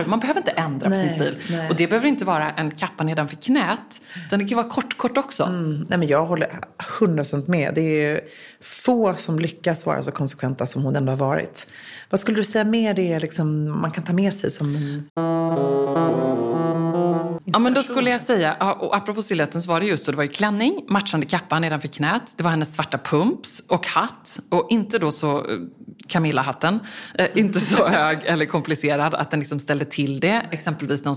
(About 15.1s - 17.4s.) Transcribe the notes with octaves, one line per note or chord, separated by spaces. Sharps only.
E3
E3
C#3
C#3
E3
A#2
C3
A#2
E3
E3
F3
E3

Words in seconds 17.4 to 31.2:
Ja men då skulle jag säga, ja, och apropå silhuetten så var det just då, det var ju klänning, matchande kappa nedanför knät, det var hennes svarta pumps och hatt. Och inte då så eh, Camilla-hatten, eh, inte så hög eller komplicerad att den liksom ställde till det, exempelvis när hon